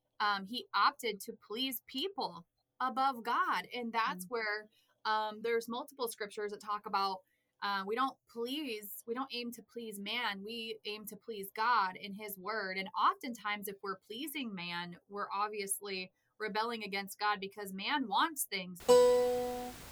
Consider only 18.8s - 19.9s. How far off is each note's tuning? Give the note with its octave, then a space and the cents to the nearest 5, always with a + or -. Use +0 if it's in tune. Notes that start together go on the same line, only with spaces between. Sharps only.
B3 +0 B4 +0